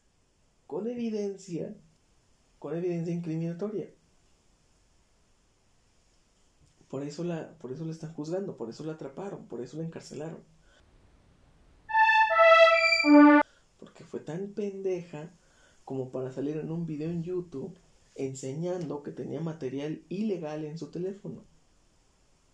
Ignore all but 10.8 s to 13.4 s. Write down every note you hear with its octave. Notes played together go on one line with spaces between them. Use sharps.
A5
E5
D7
D4